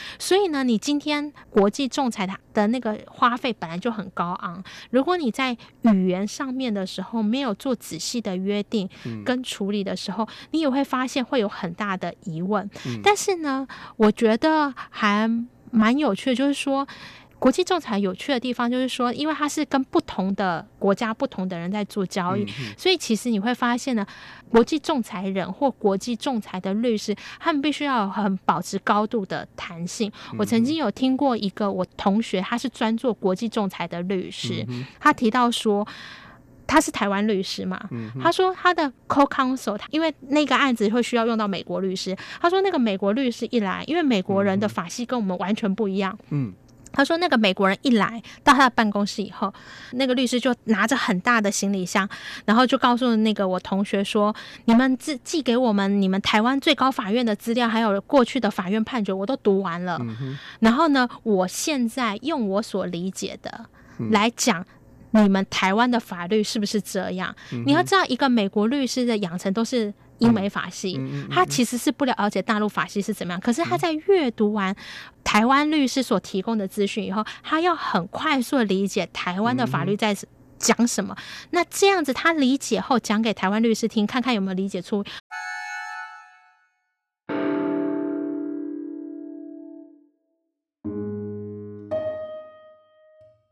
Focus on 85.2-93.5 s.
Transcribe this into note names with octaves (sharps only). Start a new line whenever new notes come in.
F#5 G#5 A5 E6 F#6
D4 E4 G4 A4 A#4 C5
G#2
D#5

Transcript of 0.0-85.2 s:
所以呢，你今天国际仲裁的的那个花费本来就很高昂，如果你在语言上面的时候没有做仔细的约定跟处理的时候，你也会发现会有很大的疑问，嗯、但是呢，我觉得还蛮有趣的，就是说国际仲裁有趣的地方，就是说，因为它是跟不同的国家、不同的人在做交易，嗯、所以其实你会发现呢，国际仲裁人或国际仲裁的律师，他们必须要很保持高度的弹性。嗯、我曾经有听过一个我同学，他是专做国际仲裁的律师，嗯、他提到说。他是台湾律师嘛？嗯、他说他的 co-counsel，因为那个案子会需要用到美国律师。他说那个美国律师一来，因为美国人的法系跟我们完全不一样。嗯，他说那个美国人一来到他的办公室以后，那个律师就拿着很大的行李箱，然后就告诉那个我同学说：“你们寄寄给我们你们台湾最高法院的资料，还有过去的法院判决，我都读完了。嗯、然后呢，我现在用我所理解的来讲。嗯”你们台湾的法律是不是这样？嗯、你要知道，一个美国律师的养成都是英美法系，嗯嗯嗯、他其实是不了解大陆法系是怎么样。可是他在阅读完台湾律师所提供的资讯以后，他要很快速的理解台湾的法律在讲什么。那这样子他理解后讲给台湾律师听，看看有没有理解出。